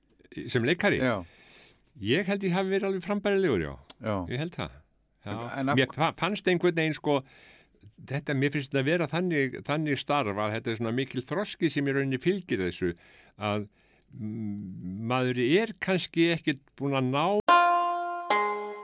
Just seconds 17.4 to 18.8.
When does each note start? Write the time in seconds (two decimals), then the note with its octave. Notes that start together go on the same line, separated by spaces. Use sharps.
17.48 F4
18.30 G#3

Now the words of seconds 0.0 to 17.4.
sem leikari Já. ég held ég hafi verið alveg frambærilegur já, Já. ég held það mér fa- fannst einhvern veginn sko þetta, mér finnst þetta að vera þannig, þannig starf að þetta er svona mikil þroski sem í rauninni fylgir þessu að maður er kannski ekkit búin að ná